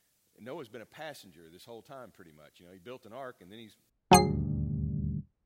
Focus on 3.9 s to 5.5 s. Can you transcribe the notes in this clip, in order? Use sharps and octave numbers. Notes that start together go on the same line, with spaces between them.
D#1 D2 G2 F#3 G#4 C7